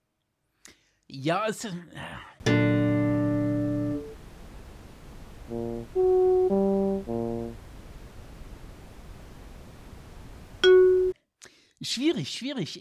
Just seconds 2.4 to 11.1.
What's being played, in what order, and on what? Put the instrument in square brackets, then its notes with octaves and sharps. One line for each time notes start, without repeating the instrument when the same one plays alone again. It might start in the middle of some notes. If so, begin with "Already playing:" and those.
[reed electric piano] A#2 F#3 [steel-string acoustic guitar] D3
[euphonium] A#2
F#4
G3
A#2
[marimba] F#4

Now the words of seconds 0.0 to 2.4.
Ja, es äh,